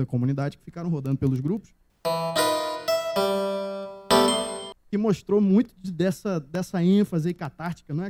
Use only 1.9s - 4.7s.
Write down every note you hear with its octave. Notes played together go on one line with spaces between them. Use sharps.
E3
D#4 F4 A#4 B4
E5
G3
G3 A3 B3 G4 A4
C6